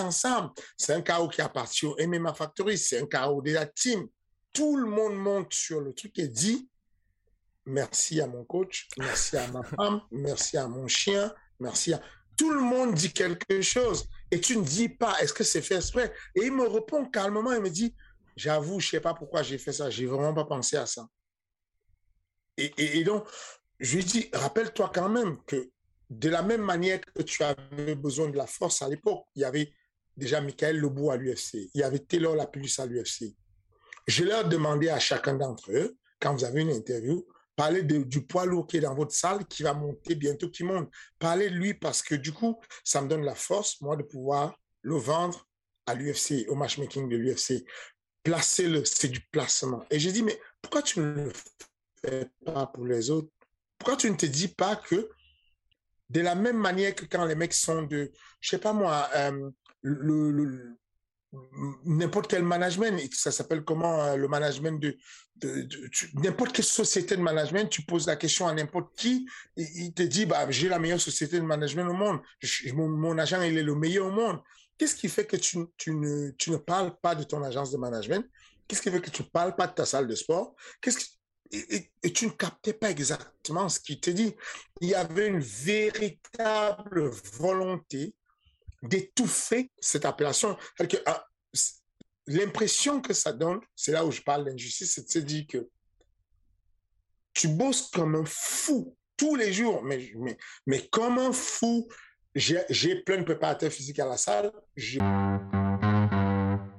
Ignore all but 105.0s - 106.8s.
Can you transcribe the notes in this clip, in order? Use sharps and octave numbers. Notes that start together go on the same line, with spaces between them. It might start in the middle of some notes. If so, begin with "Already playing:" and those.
Already playing: G2
G2
G#2
G2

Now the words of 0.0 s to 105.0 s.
ensemble. C'est un chaos qui appartient au MMA Factory, c'est un chaos de la team. Tout le monde monte sur le truc et dit, merci à mon coach, merci à ma femme, merci à mon chien, merci à... Tout le monde dit quelque chose et tu ne dis pas, est-ce que c'est fait exprès? Et il me répond calmement, il me dit, j'avoue, je sais pas pourquoi j'ai fait ça, j'ai vraiment pas pensé à ça. Et, donc, je lui dis, rappelle-toi quand même que de la même manière que tu avais besoin de la force à l'époque, il y avait déjà Michael Lebout à l'UFC, il y avait Taylor Lapillus à l'UFC. Je leur demandais à chacun d'entre eux, quand vous avez une interview, parlez du poids lourd qui est dans votre salle, qui va monter bientôt, qui monte. Parlez de lui parce que du coup, ça me donne la force, moi, de pouvoir le vendre à l'UFC, au matchmaking de l'UFC. Placez-le, c'est du placement. Et j'ai dit, mais pourquoi tu ne le pas pour les autres? Pourquoi tu ne te dis pas que de la même manière que quand les mecs sont de, je sais pas moi, euh, n'importe quel management, ça s'appelle comment euh, le management de, n'importe quelle société de management, tu poses la question à n'importe qui, il, il te dit bah j'ai la meilleure société de management au monde, mon, agent il est le meilleur au monde. Qu'est-ce qui fait que tu, ne, parles pas de ton agence de management? Qu'est-ce qui fait que tu ne parles pas de ta salle de sport? Et, tu ne captais pas exactement ce qu'il te dit. Il y avait une véritable volonté d'étouffer cette appellation. Ah, l'impression que ça donne, c'est là où je parle d'injustice, c'est de se dire que tu bosses comme un fou tous les jours, mais, mais, mais comme un fou. J'ai plein de préparateurs physiques à la salle.